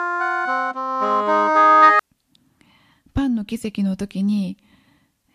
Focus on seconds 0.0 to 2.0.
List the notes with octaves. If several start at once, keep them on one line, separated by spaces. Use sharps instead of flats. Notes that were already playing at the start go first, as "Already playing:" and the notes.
Already playing: F4
F#5
C4
C4
G#3
D#4
G#4
D#5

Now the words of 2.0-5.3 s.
パンの奇跡の時に、